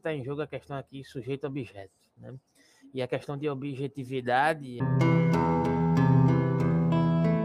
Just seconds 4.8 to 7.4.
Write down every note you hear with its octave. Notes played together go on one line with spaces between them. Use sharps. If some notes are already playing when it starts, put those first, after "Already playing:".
Already playing: E2 C3
E3
E2
E2
C3
E3
E2
E4
A3